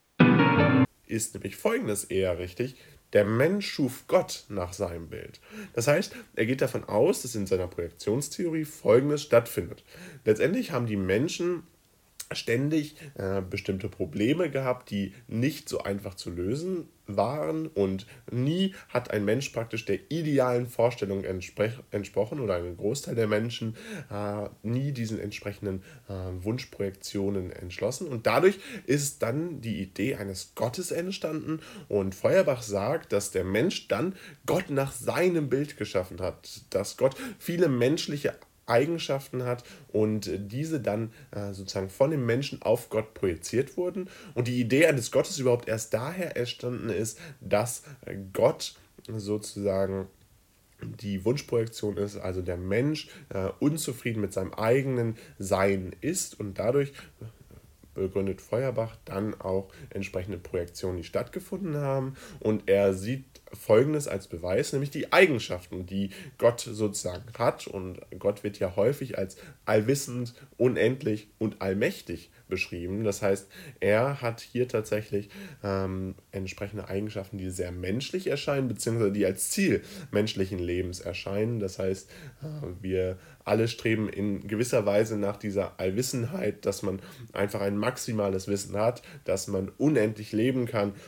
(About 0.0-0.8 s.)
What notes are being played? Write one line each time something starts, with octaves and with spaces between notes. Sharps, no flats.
B2 D3 E3 G3 B3
D3 C#4 A#4
G2 D#3 A4 D5
B2 C4